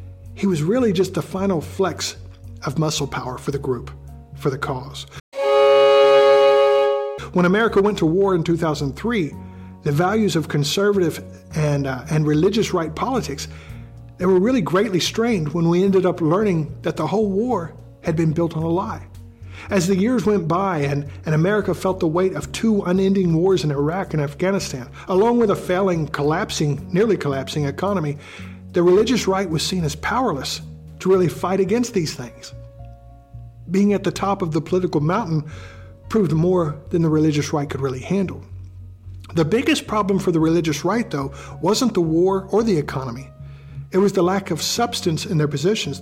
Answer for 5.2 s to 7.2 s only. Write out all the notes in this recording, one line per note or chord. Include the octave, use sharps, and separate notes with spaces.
G#4 C#5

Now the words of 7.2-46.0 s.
When America went to war in 2003, the values of conservative and, uh, and religious right politics they were really greatly strained when we ended up learning that the whole war had been built on a lie. As the years went by and, and America felt the weight of two unending wars in Iraq and Afghanistan, along with a failing, collapsing, nearly collapsing economy, the religious right was seen as powerless to really fight against these things. Being at the top of the political mountain proved more than the religious right could really handle. The biggest problem for the religious right, though, wasn't the war or the economy. It was the lack of substance in their positions.